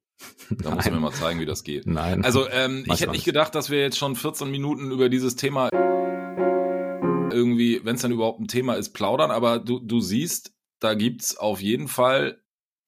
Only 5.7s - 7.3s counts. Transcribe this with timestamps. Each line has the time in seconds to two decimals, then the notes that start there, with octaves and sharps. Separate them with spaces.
5.72 F#3 C#4 F4
6.37 F#3 C#4 F4
7.02 C#3 F3 C4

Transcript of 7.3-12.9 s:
irgendwie, wenn es dann überhaupt ein Thema ist, plaudern, aber du, du siehst, da gibt's auf jeden Fall